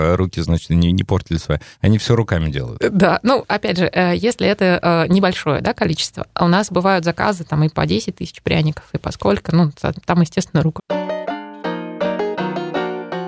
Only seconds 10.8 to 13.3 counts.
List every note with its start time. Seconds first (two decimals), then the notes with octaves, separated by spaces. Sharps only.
10.90 F#3 D4 D5
11.09 D#5
11.27 G#3 D4 F5
11.64 F3 A#3 D#4 D#5
12.01 F#3 A#3 D#4 D5
12.19 G#4
12.38 D#3 F#3 B3 F4
12.56 F4
12.74 F3 A#3 D4 F#4
13.12 F3 F#4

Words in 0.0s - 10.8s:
э, руки, значит, не, не портили свои. Они все руками делают. Да, ну, опять же, э, если это э, небольшое да, количество, а у нас бывают заказы там и по 10 тысяч пряников, и по сколько, ну, та- там, естественно, рук